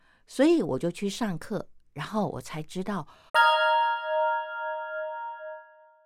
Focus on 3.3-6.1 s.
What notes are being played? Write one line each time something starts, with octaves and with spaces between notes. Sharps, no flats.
D#5 A#5 F6 G#6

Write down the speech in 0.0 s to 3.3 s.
所以我就去上课，然后我才知道。